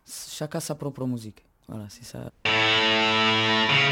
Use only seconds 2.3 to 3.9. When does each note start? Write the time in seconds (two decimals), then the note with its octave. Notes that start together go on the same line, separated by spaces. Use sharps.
2.46 A2 E4
3.69 C#3